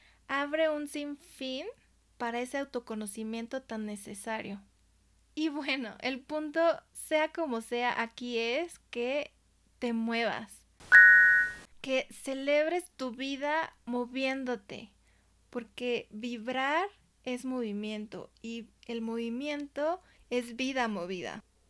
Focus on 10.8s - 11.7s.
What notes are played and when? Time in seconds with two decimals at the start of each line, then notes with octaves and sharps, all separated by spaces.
10.92 F#6 G#6 A#6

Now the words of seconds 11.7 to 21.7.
que celebres tu vida moviéndote, porque vibrar es movimiento y el movimiento es vida movida.